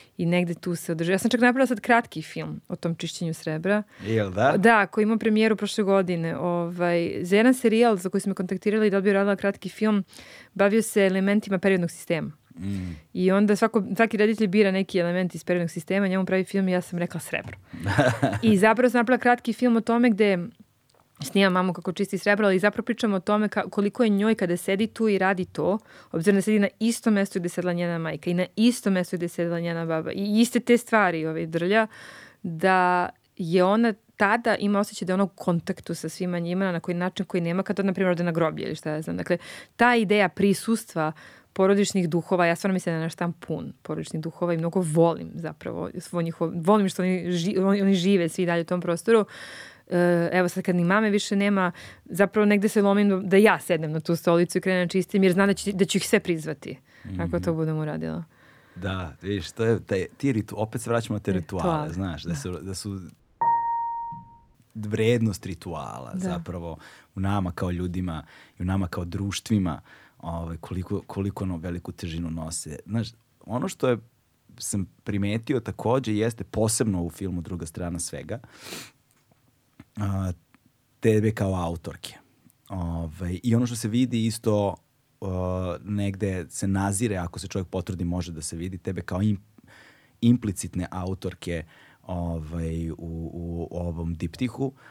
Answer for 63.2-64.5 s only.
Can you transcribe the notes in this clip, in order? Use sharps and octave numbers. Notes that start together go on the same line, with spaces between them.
A#5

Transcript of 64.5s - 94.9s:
vrednost rituala zapravo u nama kao ljudima i u nama kao društvima ovaj, koliko, koliko ono veliku težinu nose. Znaš, ono što je sam primetio takođe jeste posebno u filmu Druga strana svega a, tebe kao autorke. Ovaj, I ono što se vidi isto uh, negde se nazire, ako se čovjek potrudi može da se vidi, tebe kao im, implicitne autorke ovaj, u, u ovom diptihu,